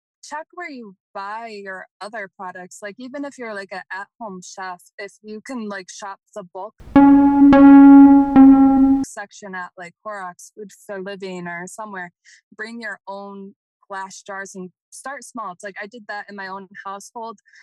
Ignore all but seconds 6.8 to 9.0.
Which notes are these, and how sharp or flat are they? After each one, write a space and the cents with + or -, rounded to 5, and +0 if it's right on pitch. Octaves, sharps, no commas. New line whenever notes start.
C#4 +25
C#4 +5
C#4 -40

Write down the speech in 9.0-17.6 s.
section at like Horrocks Food for Living or somewhere, bring your own glass jars and start small. It's like I did that in my own household.